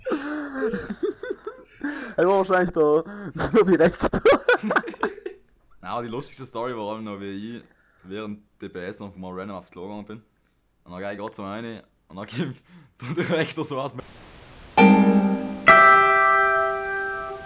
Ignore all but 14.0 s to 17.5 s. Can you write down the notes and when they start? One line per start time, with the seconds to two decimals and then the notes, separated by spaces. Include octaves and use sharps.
14.77 G3 G#3 C4 D#4 A#4 G5 A5
15.68 G4 E5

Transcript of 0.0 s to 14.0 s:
Er war wahrscheinlich der, der Direktor. Nein, aber die lustigste Story war noch, wie ich während DPS noch mal random aufs Klo gegangen bin. Und dann gehe ich gerade so rein und dann kommt der Direktor so aus dem